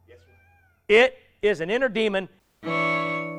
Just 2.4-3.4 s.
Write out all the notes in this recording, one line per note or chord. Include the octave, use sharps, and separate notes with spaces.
E3 D4 C#5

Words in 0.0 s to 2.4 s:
It is an inner demon.